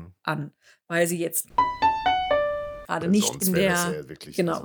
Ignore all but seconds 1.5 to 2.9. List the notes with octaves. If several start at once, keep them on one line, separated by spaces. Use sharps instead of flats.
B5
A5
F#5
D5